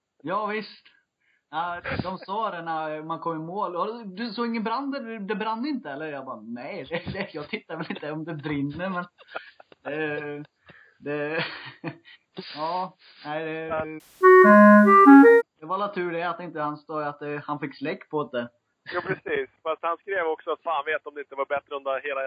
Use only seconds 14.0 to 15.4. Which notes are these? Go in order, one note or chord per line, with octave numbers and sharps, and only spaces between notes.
F#4
G#3
G4
C#4
A#4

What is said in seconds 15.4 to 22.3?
det var la tur det att inte han stod, att det, han fick släck på det. Ja, precis. Fast han skrev också att fan vet om det inte var bättre om det hela